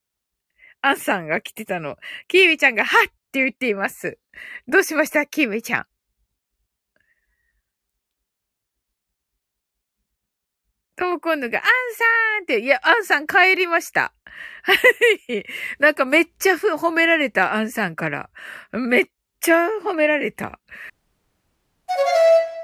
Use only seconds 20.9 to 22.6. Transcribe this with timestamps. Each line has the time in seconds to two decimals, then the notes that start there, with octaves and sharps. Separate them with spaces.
21.89 F#5
21.97 C#5
22.05 F5
22.13 E5